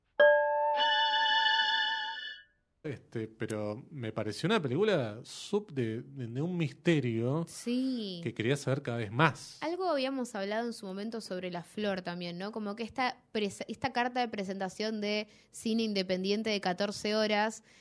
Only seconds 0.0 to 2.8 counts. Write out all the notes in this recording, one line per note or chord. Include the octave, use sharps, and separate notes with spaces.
D5 A5
F#6 G#6 A6